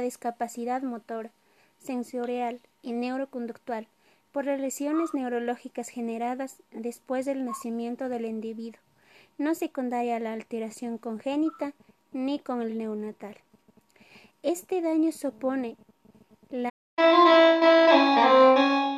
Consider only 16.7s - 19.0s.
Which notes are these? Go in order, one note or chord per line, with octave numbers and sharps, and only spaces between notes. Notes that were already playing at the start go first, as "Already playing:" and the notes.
E4
F4
E4
E4
E4
C#4
A#3
C4
C#4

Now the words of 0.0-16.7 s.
discapacidad motora, sensorial y neuroconductual por las lesiones neurológicas generadas después del nacimiento del individuo, no secundaria a la alteración congénita ni con el neonatal. Este daño supone la